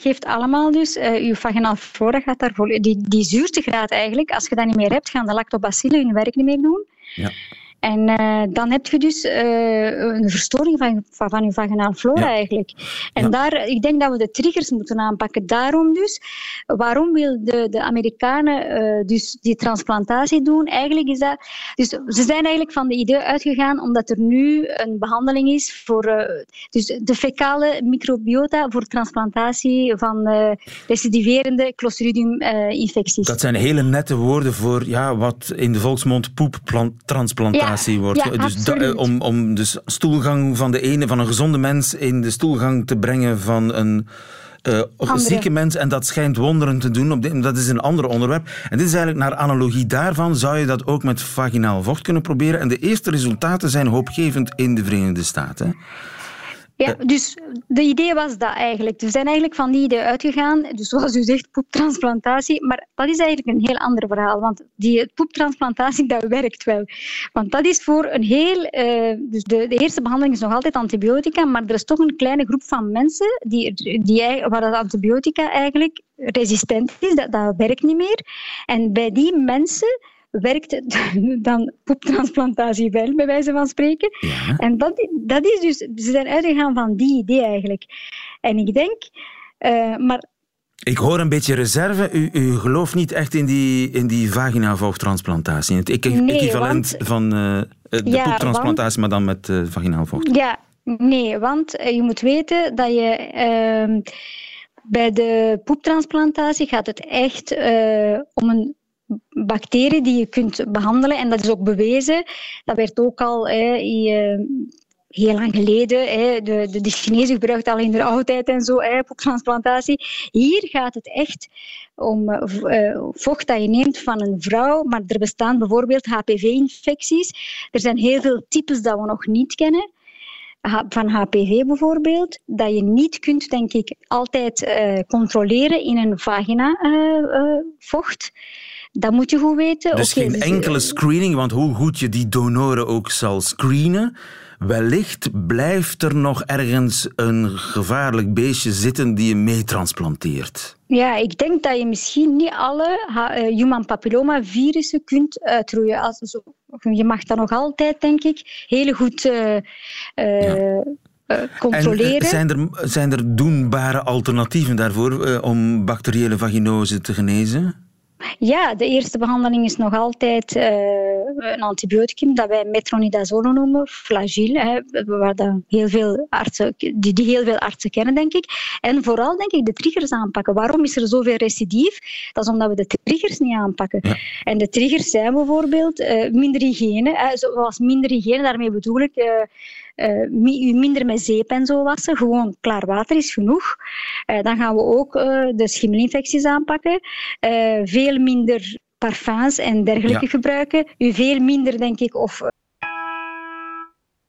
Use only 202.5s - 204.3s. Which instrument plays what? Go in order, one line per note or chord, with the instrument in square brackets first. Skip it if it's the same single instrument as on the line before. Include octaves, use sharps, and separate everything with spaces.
[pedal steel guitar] E4 G#5